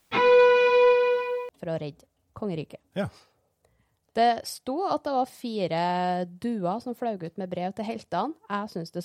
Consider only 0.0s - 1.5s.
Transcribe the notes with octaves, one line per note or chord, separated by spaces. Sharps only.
B4